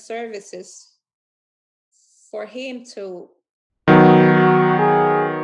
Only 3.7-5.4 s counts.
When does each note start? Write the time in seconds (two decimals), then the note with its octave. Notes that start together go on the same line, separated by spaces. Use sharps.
3.88 D#3 F#3 B3 D#4 F#4
4.33 F#4
4.78 G#4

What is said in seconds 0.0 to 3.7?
services for him to